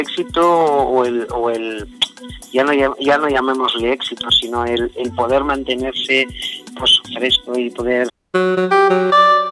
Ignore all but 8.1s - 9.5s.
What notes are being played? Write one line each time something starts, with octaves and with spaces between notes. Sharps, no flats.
F#3
F#3
G4
F#3
D5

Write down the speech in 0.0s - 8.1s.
éxito o el, o el ya no ya no llamémosle éxito, sino el, el poder mantenerse pues fresco y poder